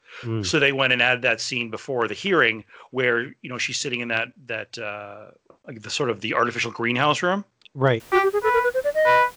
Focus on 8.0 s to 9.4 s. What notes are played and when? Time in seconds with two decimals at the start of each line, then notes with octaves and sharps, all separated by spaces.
8.12 F#4 G4
8.23 G4
8.33 G#4
8.44 A4 B4
8.53 A#4
8.64 B4
8.74 C5
8.84 D5
8.95 D#5
9.05 B4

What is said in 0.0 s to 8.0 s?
Mm. So they went and added that scene before the hearing where you know she's sitting in that that uh, like the sort of the artificial greenhouse room, Right.